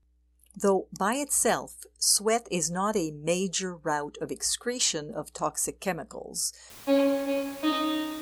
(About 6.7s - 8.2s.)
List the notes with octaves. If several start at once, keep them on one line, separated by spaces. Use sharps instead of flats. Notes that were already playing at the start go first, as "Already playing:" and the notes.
C#4
C#4
D#4